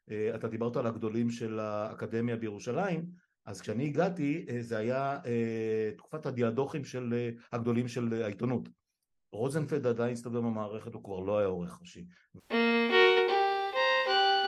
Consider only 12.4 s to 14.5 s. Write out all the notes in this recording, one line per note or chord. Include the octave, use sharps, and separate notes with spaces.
A#3
F#4 A#4
G4
C5 A#5
G4 F#6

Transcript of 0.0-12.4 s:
אתה דיברת על הגדולים של האקדמיה בירושלים, אז כשאני הגעתי זה היה תקופת הדיאדוכים של הגדולים של העיתונות. רוזנפלד עדיין הסתובב במערכת, הוא כבר לא היה עורך ראשי,